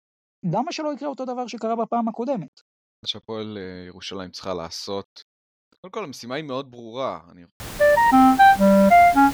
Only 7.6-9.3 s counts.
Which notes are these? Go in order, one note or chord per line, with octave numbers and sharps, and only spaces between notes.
D5
A#5
C4
G5
G3
F5
C#4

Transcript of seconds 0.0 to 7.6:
למה שלא יקרה אותו דבר שקרה בפעם הקודמת? מה שהפועל אה, ירושלים צריכה לעשות, קודם כל המשימה היא מאוד ברורה, אני